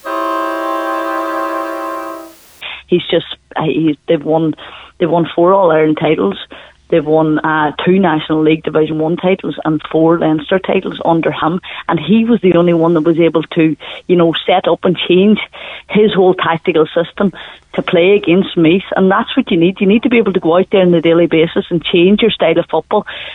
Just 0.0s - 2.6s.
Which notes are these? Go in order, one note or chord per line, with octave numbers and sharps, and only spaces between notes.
E4 F4 G4 C5 C#5 D#5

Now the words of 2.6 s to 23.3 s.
he's just he's they've won they've won four All Ireland titles. They've won uh, two National League Division One titles and four Leinster titles under him, and he was the only one that was able to, you know, set up and change his whole tactical system to play against Meath, and that's what you need. You need to be able to go out there on a daily basis and change your style of football